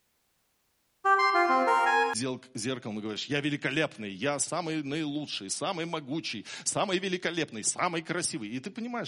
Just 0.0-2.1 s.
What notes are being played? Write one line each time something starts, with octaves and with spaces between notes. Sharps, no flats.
G4
C6
F4
C4
A#4
G#5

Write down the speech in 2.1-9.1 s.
зеркалом и говоришь, я великолепный, я самый наилучший, самый могучий, самый великолепный, самый красивый. И ты понимаешь,